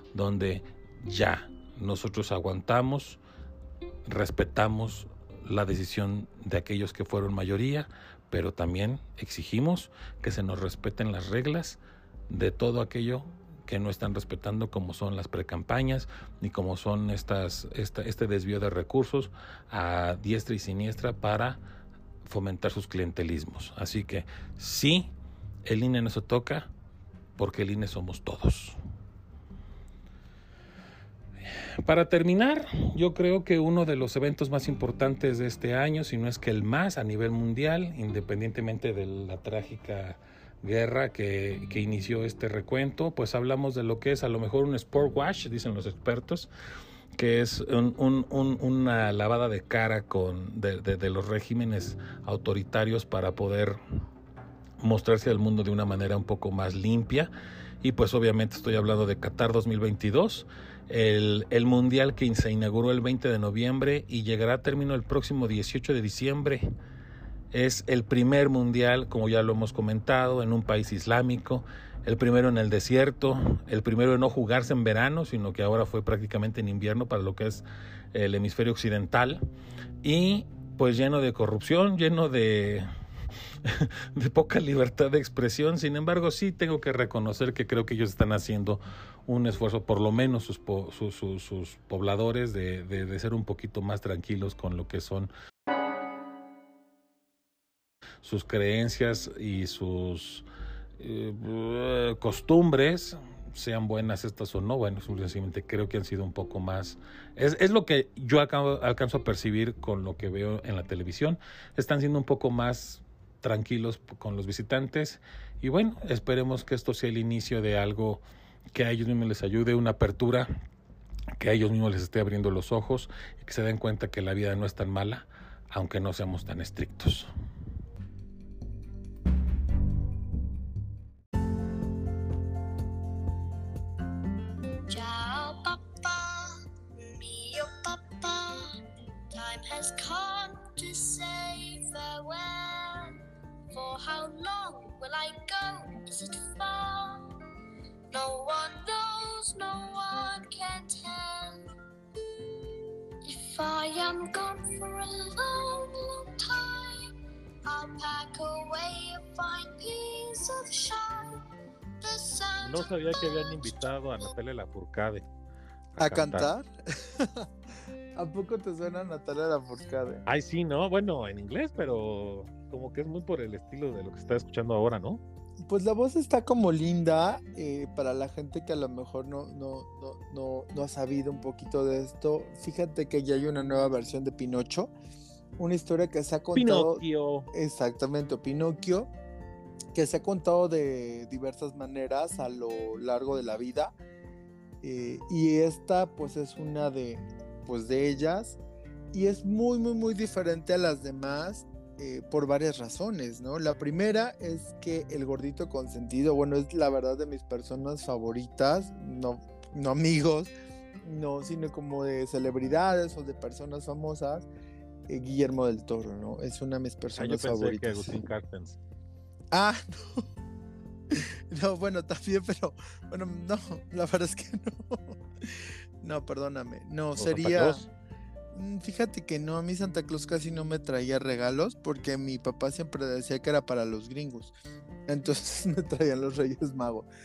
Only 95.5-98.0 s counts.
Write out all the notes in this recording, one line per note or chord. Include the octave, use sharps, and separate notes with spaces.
C#4 D4 G#4 F#5 B5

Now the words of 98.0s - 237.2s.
sus creencias y sus eh, costumbres sean buenas estas o no, bueno, simplemente creo que han sido un poco más... Es, es lo que yo alcanzo a percibir con lo que veo en la televisión. Están siendo un poco más tranquilos con los visitantes y bueno, esperemos que esto sea el inicio de algo que a ellos mismos les ayude, una apertura, que a ellos mismos les esté abriendo los ojos y que se den cuenta que la vida no es tan mala, aunque no seamos tan estrictos. Will I go? Is it far? No one knows, no one can tell. If I am gone for a long, long time, I'll pack away a fine piece of shine. No sabía que habían invitado a Natalia Lafourcade a, ¿A cantar. cantar? ¿A poco te suena Natalia Lafourcade? Ay, sí, ¿no? Bueno, en inglés, pero como que es muy por el estilo de lo que está escuchando ahora, ¿no? Pues la voz está como linda eh, para la gente que a lo mejor no, no, no, no, ha sabido un poquito de esto. Fíjate que ya hay una nueva versión de Pinocho, una historia que se ha contado. Pinocchio. Exactamente, Pinocchio, que se ha contado de diversas maneras a lo largo de la vida. Eh, y esta, pues, es una de, pues, de ellas. Y es muy, muy, muy diferente a las demás. Eh, por varias razones, ¿no? La primera es que el gordito consentido, bueno, es la verdad de mis personas favoritas, no, no amigos, no, sino como de celebridades o de personas famosas, eh, Guillermo del Toro, ¿no? Es una de mis ah, personas favoritas. Ah, no. No, bueno, también, pero bueno, no, la verdad es que no. No, perdóname. No, sería. Mm, Fíjate que no, a mí Santa Claus casi no me traía regalos porque mi papá siempre decía que era para los gringos. Entonces me traían los Reyes Magos.